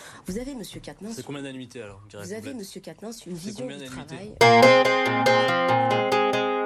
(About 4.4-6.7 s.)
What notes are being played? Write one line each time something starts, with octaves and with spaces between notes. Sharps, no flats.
A#2 A#3
G#3 C4
G#3 C4
A#2
G#3 C4
F3
A#2
G#3
G#3
G#3